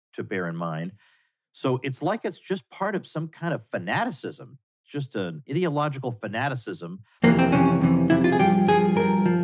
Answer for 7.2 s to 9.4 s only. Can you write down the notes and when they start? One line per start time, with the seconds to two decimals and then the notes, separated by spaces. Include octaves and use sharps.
7.24 F2 C3 E3 A#3
7.39 C4
7.52 F2 C3 E3 C#4
7.81 F2 C3 E3
8.10 F2 C3 E3 E4
8.24 F4
8.32 G#4
8.39 G2 F3 G4
8.68 G2 F3 G#4
8.96 G2 F3 A#4
9.26 F3